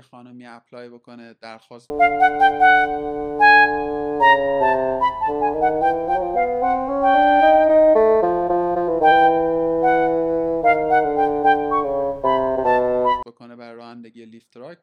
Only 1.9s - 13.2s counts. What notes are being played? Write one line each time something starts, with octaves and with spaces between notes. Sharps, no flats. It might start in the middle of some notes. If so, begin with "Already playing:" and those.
Already playing: D3
F5
F#5
G5
F#5
G#5
C#3 A#5
C3 A5
B5
A5
D3
G#5
D#3
F#5
E3 G5
F3 G5
F#3
F3
B3 F5
C4 F#5
C#4
G5
D4
D#4
D#4
A3
F3
F3
F3
E3
D#3 G5
E3
F#5
D#3 F5
F#5
D3
G5
D3 G5
C#6
C#3
C3 B5
C3
B2 A5
B5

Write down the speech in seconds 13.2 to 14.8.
بکنه برای رانندگی لیفت تراک